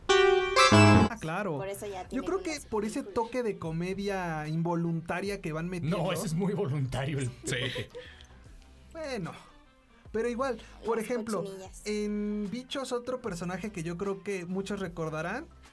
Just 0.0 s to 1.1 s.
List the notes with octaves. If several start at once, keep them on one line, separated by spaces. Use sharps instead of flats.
F#4 G4 G5
C5 C#5 D6 E6 B6
G#2 E4 E7
F#2 A2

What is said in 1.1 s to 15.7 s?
Ah, claro. Por eso ya Yo creo que por ese toque de comedia involuntaria que van metiendo. No, ese es muy voluntario. El... Sí. Bueno. Pero igual, por Las ejemplo, cochinillas. en Bichos otro personaje que yo creo que muchos recordarán,